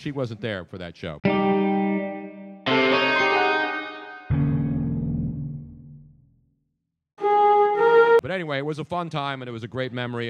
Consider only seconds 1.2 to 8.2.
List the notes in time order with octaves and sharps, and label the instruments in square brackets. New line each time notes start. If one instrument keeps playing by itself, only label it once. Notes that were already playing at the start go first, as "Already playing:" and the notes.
[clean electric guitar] G3 D#4 G4
[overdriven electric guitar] C3 [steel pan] A4 E5
[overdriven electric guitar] D#4 [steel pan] C#5
[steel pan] G4 C6
G#4 F#5
[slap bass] E1 D3 A#3 C#4
[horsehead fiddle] G#4
A#4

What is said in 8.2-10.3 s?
But anyway, it was a fun time and it was a great memory.